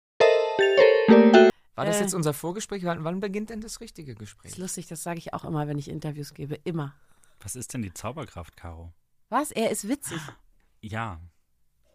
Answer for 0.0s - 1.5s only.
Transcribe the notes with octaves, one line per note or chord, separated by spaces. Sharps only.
A4 A#4 C5 D#5 E5 A5
G4 A6 F7
A4 A#4 C5 C#5
A3 A#3 G4 A#4 D5
F#4 A4 E5 F#5 G5